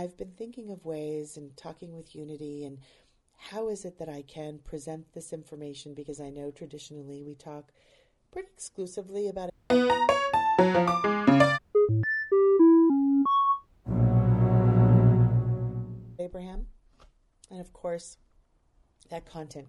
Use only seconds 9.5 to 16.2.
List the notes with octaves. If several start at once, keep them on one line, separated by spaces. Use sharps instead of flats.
B3
A#5
C#5
A5
F#3
F3
D6
G#3
C#3
D5
G#4
A2
A6
G4
E4
C#4
C#6
A#1 B2 F#3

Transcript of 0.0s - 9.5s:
I've been thinking of ways and talking with Unity and how is it that I can present this information because I know traditionally we talk pretty exclusively about